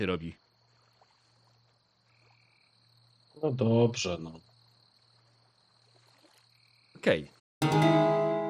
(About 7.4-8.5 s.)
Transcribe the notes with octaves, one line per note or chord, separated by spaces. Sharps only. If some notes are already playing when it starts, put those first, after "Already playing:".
D#3
G#3
E4